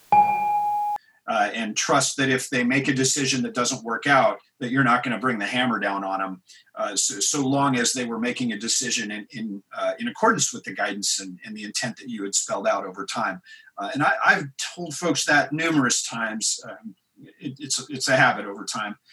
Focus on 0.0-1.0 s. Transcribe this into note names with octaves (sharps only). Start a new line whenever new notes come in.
G#5